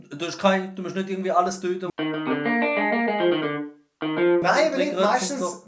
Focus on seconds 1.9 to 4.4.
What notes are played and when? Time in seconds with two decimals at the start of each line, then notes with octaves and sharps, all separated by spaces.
1.99 D#3
2.14 D#3
2.27 C3
2.30 D3
2.45 A#3
2.62 D4
2.77 G#3
2.92 A#3
3.08 G#3
3.20 F3
3.32 D#3
3.43 D3
4.02 D#3
4.18 F3